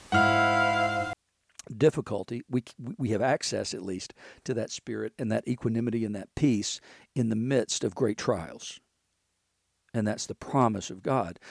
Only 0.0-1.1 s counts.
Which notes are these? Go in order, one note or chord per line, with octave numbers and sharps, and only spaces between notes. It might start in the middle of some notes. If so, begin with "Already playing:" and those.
G#2 E4 C5 F5 F#5 F6